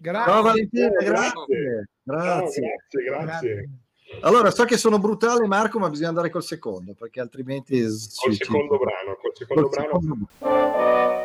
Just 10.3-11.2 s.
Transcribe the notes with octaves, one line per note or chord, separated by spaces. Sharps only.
A2 C4 D4 D5
F#3 B3 D5 D#5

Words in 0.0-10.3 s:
Grazie. Ciao Valentina, Grazie. Grazie. grazie, grazie. Allora, so che sono brutale Marco, ma bisogna andare col secondo, perché altrimenti... Col secondo brano, col secondo Col brano secondo